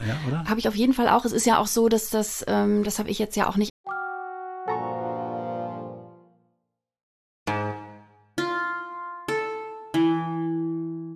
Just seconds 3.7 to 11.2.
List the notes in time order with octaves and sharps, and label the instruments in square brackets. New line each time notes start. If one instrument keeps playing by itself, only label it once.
[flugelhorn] F#4 [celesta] G5 D6 F6
[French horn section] G2 A#2 F3 [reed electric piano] A4 A#5 C#6 [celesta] F#5 G#5
[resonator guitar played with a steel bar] G#2
[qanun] F4
A4
E3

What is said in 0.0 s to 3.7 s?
Ja, oder? Habe ich auf jeden Fall auch. Es ist ja auch so, dass das, ähm, das habe ich jetzt ja auch nicht